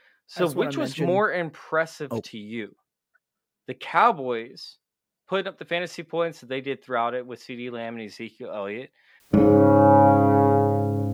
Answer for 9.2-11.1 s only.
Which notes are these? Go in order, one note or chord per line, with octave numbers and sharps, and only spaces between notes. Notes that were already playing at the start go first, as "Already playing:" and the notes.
G#2 C#3